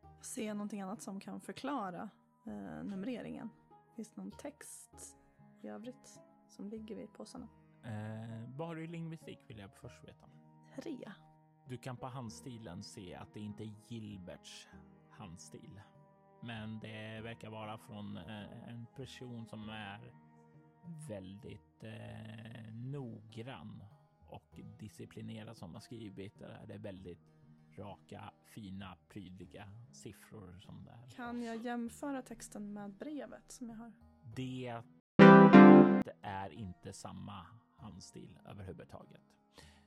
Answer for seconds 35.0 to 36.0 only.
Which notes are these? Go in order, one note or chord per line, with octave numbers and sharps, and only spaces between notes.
E3 G3 C4 G4 B4
D3 G3 C4 F4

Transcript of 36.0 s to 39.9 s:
är inte samma handstil överhuvudtaget.